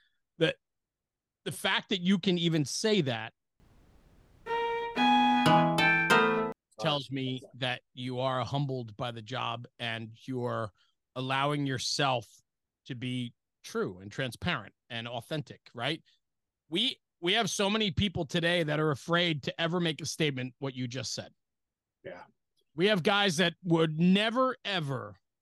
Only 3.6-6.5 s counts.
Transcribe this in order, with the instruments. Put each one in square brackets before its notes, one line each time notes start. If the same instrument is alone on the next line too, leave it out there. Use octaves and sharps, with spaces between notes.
[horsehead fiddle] A#4
B3 G#5
[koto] E3 G#3
[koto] A4 [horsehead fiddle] G5
[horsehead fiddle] A3 [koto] B3 A#4 C5